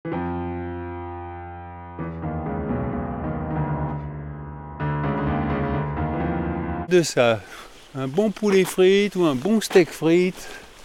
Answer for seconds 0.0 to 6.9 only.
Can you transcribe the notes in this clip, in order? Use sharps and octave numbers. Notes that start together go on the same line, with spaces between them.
E3
F2 F3
E2 E3
D#2 D#3
C#2 C#3
B1 B2
B1 B2
D#2 D#3
D#3
D2 D3
D2 D3
C#2 C#3
D3
D#2 D#3
C#2 C#3
D2 D3
D#2 D#3
E3
F2 F3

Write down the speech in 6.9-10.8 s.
de ça. Un bon poulet frites ou un bon steak frites.